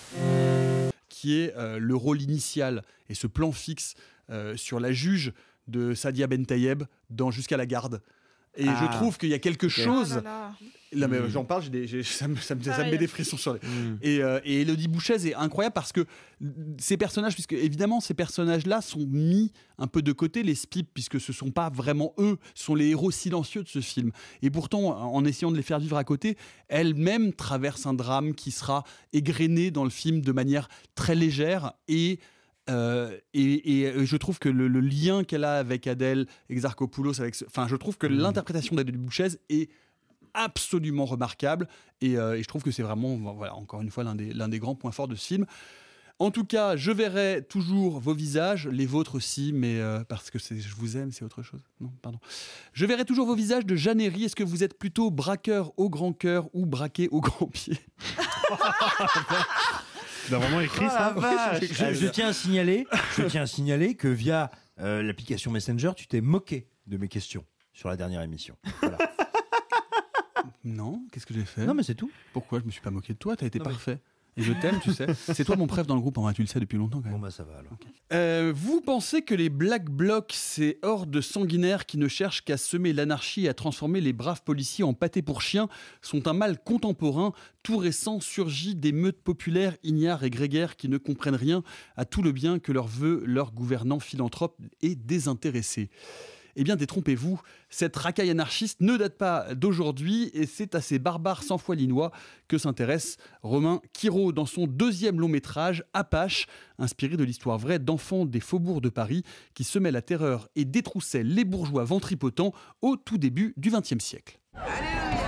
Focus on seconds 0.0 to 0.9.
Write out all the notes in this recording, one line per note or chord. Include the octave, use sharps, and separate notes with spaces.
C3 F3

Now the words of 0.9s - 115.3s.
qui est euh, le rôle initial et ce plan fixe euh, sur la juge de Sadia Bentayeb dans Jusqu'à la garde. Et Ah. je trouve qu'il y a quelque chose. Oh là là. Là, mais Mm. j'en parle, j'ai des- ça, me, ça, me, ça me Pareil. met des frissons sur les. Mm. Et, euh, et Elodie Bouchez est incroyable parce que ces personnages, puisque évidemment ces personnages-là sont mis un peu de côté, les spips, puisque ce sont pas vraiment eux, ce sont les héros silencieux de ce film. Et pourtant, en essayant de les faire vivre à côté, elle-même traverse un drame qui sera égrené dans le film de manière très légère et Euh, et, et, euh, je trouve que le, le lien qu'elle a avec Adèle Exarchopoulos, avec, ce- enfin, je trouve que l'interprétation d'Adèle Bouchez est absolument remarquable. Et, euh, et je trouve que c'est vraiment, voilà, encore une fois, l'un des, l'un des grands points forts de ce film. En tout cas, je verrai toujours vos visages, les vôtres aussi, mais euh, parce que c'est, je vous aime, c'est autre chose. Non, pardon. Je verrai toujours vos visages de Jeanne Herry. Est-ce que vous êtes plutôt braqueur au grand cœur ou braqué au grand pied? Vraiment écrit ça je, je- je tiens à signaler, je tiens à signaler que via euh, l'application Messenger, tu t'es moqué de mes questions sur la dernière émission. Non, qu'est-ce que j'ai fait? Non, mais c'est tout. Pourquoi je me suis pas moqué de toi? T'as été Non, mais- parfait. Et je t'aime, tu sais. C'est toi mon préf dans le groupe, en vrai, tu le sais depuis longtemps quand même. Bon bah ça va alors. Euh, vous pensez que les Black Blocs, ces hordes sanguinaires qui ne cherchent qu'à semer l'anarchie et à transformer les braves policiers en pâté pour chiens, sont un mal contemporain, tout récent, surgi des meutes populaires ignares et grégaires qui ne comprennent rien à tout le bien que leur veut leur gouvernant philanthrope et désintéressé eh bien, détrompez-vous, cette racaille anarchiste ne date pas d'aujourd'hui et c'est à ces barbares sans foi linois que s'intéresse Romain Quiro dans son deuxième long métrage, Apache, inspiré de l'histoire vraie d'enfants des faubourgs de Paris qui semaient la terreur et détroussaient les bourgeois ventripotents au tout début du XXe siècle.